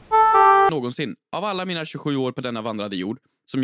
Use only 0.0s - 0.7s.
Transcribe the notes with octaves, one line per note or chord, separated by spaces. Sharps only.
A4
G4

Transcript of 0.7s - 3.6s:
någonsin, av alla mina 27 år på denna vandrade jord, som